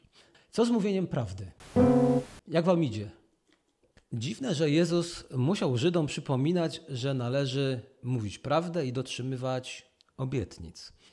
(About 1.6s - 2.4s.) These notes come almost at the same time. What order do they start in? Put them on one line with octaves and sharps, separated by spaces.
B3 C4 C#3